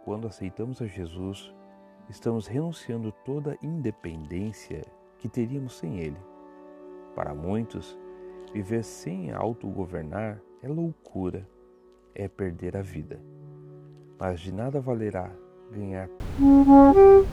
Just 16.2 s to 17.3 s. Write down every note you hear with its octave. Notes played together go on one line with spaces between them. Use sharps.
C#4
C#4
G4